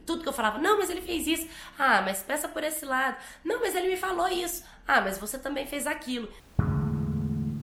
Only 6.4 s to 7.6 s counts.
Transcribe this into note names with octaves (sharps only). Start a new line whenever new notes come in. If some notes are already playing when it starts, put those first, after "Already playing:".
E2 A2 D3 G#3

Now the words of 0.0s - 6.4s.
Tudo que eu falava, não, mas ele fez isso. Ah, mas peça por esse lado. Não, mas ele me falou isso. Ah, mas você também fez aquilo.